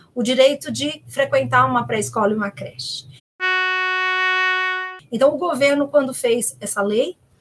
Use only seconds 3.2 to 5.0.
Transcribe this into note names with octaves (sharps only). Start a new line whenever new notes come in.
F#4